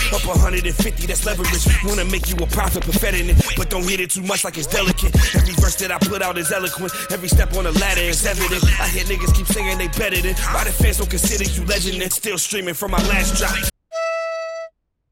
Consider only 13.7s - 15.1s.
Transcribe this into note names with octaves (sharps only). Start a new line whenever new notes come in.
E5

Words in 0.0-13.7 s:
Up 150, that's leverage. Wanna make you a prophet, it. But don't hit it too much like it's delicate. Every verse that I put out is eloquent. Every step on the ladder is evident. I hear niggas keep saying they better than. Why the fans don't consider you legend? And still streaming from my last drop.